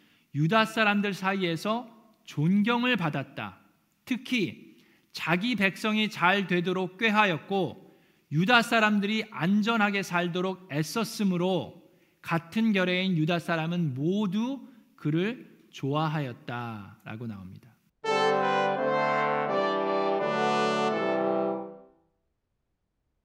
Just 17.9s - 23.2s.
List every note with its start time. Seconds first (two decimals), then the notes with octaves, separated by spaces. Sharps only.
18.05 D3 G3 C4 A4
18.41 B4
18.77 D3 A3 C4 C5
19.48 E3 G3 D4 D5
19.84 D5
20.19 D3 F#3 A3 D4 B4
20.90 C3 E3 G3 A4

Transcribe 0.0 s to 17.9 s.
유다 사람들 사이에서 존경을 받았다. 특히 자기 백성이 잘 되도록 꾀하였고 유다 사람들이 안전하게 살도록 애썼으므로 같은 결의인 유다 사람은 모두 그를 좋아하였다라고 나옵니다.